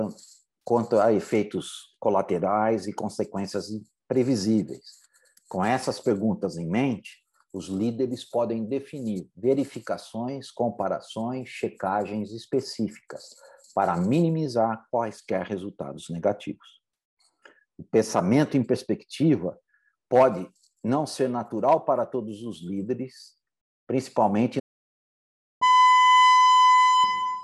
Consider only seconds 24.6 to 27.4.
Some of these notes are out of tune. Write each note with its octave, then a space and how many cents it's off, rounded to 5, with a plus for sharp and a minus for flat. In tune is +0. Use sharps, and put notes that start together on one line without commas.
B5 +35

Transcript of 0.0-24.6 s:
quanto a efeitos colaterais e consequências previsíveis. Com essas perguntas em mente, os líderes podem definir verificações, comparações, checagens específicas para minimizar quaisquer resultados negativos. O pensamento em perspectiva pode não ser natural para todos os líderes, principalmente